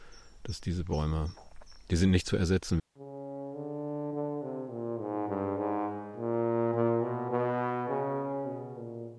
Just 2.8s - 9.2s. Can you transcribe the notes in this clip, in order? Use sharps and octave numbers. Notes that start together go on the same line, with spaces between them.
C#3
D3
D3
C3
A#2
G#2
G2
G#2
A#2
A#2
B2
B2
C#3
B2
A#2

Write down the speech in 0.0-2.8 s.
dass diese Bäume, die sind nicht zu ersetzen.